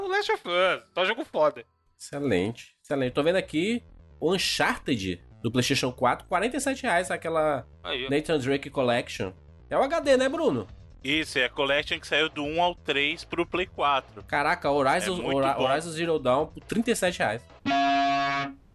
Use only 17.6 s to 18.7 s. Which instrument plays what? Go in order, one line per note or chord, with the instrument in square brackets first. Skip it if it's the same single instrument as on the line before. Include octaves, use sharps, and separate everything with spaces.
[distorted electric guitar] C#4 F5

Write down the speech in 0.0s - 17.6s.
o Last of Us, só jogo foda. Excelente, excelente. Tô vendo aqui o Uncharted do PlayStation 4, 47 reais aquela Aí, Nathan Drake Collection. É o HD, né, Bruno? Isso, é a Collection que saiu do 1 ao 3 pro Play 4. Caraca, Horizon, é Horizon Zero Dawn por 37 reais.